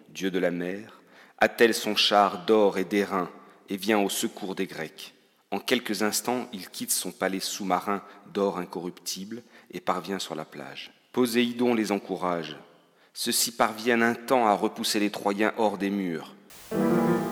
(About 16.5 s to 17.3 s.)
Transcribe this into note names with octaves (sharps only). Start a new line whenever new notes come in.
E3 G3 A3 A#3
E4
F3
E3
F3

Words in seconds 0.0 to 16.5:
dieu de la mer, attelle son char d'or et d'airain et vient au secours des Grecs. En quelques instants, il quitte son palais sous-marin d'or incorruptible et parvient sur la plage. Poséidon les encourage. Ceux-ci parviennent un temps à repousser les Troyens hors des murs,